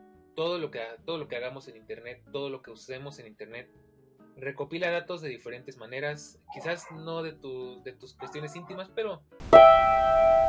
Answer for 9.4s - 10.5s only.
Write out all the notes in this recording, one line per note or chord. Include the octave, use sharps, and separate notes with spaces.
E5 G5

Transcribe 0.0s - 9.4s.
todo lo que, todo lo que hagamos en Internet, todo lo que usemos en Internet, recopila datos de diferentes maneras, quizás no de, de tus cuestiones íntimas, pero